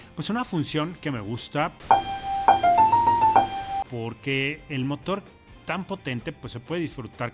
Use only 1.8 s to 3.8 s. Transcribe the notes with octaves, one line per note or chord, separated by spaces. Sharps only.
G5
G5
F5
A5
A#5
A#5
A5
G5